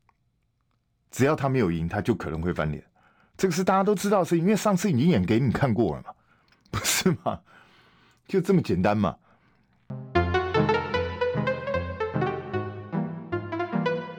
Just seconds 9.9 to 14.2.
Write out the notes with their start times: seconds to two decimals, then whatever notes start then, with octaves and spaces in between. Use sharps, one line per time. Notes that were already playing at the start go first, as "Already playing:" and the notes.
Already playing: C3 G#3
10.15 F2 F4
10.34 F#4
10.54 C3 D#3 G#3 A4
10.69 A4
10.74 A#4
10.94 F2 B4
11.21 B4
11.34 C3 D#3 G#3
11.47 C5
11.67 C#5
11.74 F2 C5
12.00 A4
12.14 C3 D#3 G#3
12.21 F#4
12.26 G4
12.53 G#2 F#4
12.93 E3 G3 A#3
13.32 G#2 F4
13.52 E4
13.59 F4
13.73 E3 G3 A#3
13.86 B4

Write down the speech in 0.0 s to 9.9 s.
只要他没有赢，他就可能会翻脸。这个是大家都知道的事情，因为上次已经演给你看过了嘛，不是吗？就这么简单嘛。